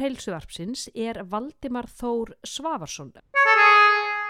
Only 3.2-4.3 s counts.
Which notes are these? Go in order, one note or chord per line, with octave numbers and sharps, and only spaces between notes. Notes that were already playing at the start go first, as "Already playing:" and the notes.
C#5
A4
G#4